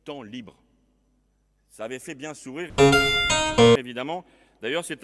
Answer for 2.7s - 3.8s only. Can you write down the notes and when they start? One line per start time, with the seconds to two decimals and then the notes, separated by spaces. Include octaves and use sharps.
2.78 C#3
2.93 F5
3.30 D#4
3.58 A#2